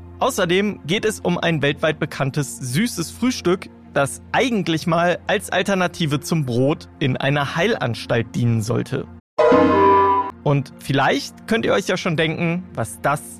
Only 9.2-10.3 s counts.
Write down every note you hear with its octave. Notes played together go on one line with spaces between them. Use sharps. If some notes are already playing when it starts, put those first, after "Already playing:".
A#4 B4 D#5 G#5 C6
F#2 D#4 C6
G4 B5